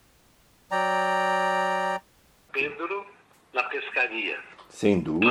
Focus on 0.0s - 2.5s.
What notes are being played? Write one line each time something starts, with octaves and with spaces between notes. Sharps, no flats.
F#3 D5 G5 A#5